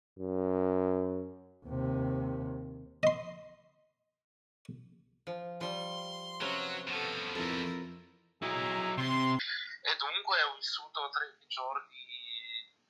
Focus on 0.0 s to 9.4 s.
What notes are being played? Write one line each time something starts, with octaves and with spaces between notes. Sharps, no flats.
F#2
D#2 C3
D#5 C6
F3
F3 G3 C6
C3 F#3 C#4 B4
B2 F3 F#4 A4
F2 E4 A4 A#4
F#3 E4 G#4 D#5 A#5
C3 C6